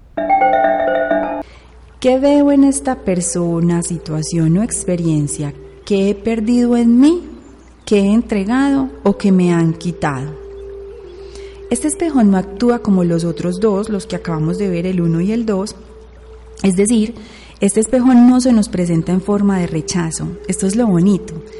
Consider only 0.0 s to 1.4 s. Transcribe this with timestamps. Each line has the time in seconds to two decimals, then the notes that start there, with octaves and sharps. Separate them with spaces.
0.17 D4 E5
0.30 G5
0.41 C5 G5
0.53 E5
0.64 D4 E5
0.80 E5
0.87 C5
0.95 E5
1.11 D4 E5
1.23 A5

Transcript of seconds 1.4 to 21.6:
¿qué veo en esta persona, situación o experiencia que he perdido en mí, que he entregado o que me han quitado? Este espejo no actúa como los otros dos, los que acabamos de ver, el 1 y el 2, es decir, este espejo no se nos presenta en forma de rechazo, esto es lo bonito,